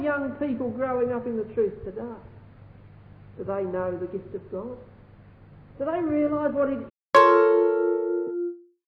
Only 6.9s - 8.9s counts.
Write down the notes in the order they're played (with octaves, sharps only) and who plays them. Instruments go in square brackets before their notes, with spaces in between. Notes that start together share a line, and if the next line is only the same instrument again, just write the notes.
[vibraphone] F4 [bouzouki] A4 A#4 [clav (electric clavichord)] C#5 [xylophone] C6